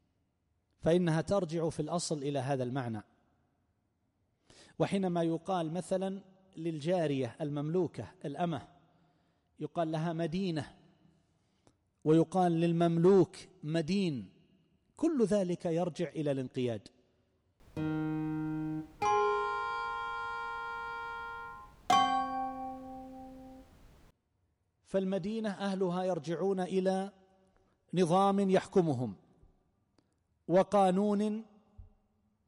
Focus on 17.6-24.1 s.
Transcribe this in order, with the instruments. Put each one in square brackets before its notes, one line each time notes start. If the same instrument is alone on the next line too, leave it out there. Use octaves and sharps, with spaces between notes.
[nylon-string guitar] D#3
[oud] G#4 [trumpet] A#4 [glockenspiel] G#5 C6
[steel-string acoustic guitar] C4 G5 [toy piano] F#5 C#6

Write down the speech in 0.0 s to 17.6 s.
فإنها ترجع في الأصل إلى هذا المعنى. وحينما يقال مثلا للجارية المملوكة الأمة يقال لها مدينة ويقال للمملوك مدين كل ذلك يرجع إلى الانقياد.